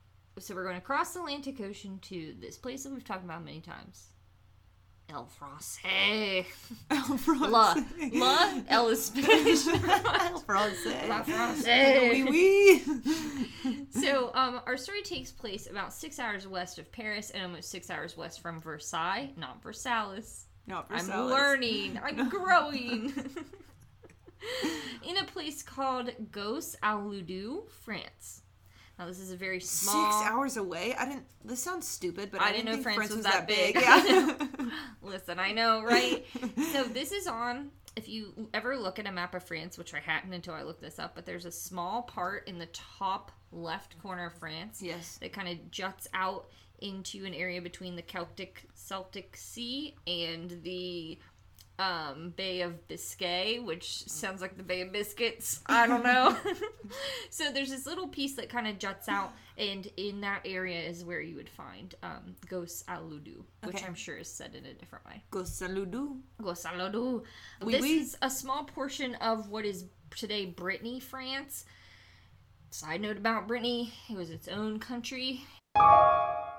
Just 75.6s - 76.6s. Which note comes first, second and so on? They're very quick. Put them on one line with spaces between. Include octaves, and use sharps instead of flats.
G#5 D6 C#6 D#5 F5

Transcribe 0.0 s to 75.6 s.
So we're going to cross the Atlantic Ocean to this place that we've talked about many times. El Francais. La. La. El is Spanish. Francais. La Francais. Oui, oui. So, um, our story takes place about six hours west of Paris and almost six hours west from Versailles, not Versailles. Not I'm learning. I'm growing. In a place called Gos au France. Now, this is a very small. Six hours away. I didn't. This sounds stupid, but I I, didn't didn't know think France France, was was that that big. big. Yeah. Listen, I know, right? so this is on. If you ever look at a map of France, which I hadn't until I looked this up, but there's a small part in the top left corner of France yes. that kind of juts out into an area between the Celtic Celtic Sea and the um, Bay of Biscay, which sounds like the Bay of Biscuits. I don't know. so there's this little piece that kind of juts out, and in that area is where you would find um, Gos Aludu, which Okay. I'm sure is said in a different way. Go saludu. Gos Aludu. Oui, this oui. is a small portion of what is today Brittany, France. Side note about Brittany, it was its own country,